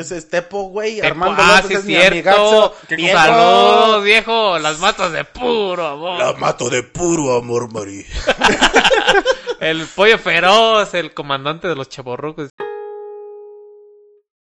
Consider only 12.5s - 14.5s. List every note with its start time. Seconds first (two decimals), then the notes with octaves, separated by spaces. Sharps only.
12.60 G#4 A#4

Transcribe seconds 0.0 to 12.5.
Ese es Tepo, güey. Armando ah, López sí, es mi cierto. amigazo. Qué Viejo. Saludos, viejo. Las matas de puro amor. mato de puro amor, Mari. El pollo feroz, el comandante de los chaborrucos.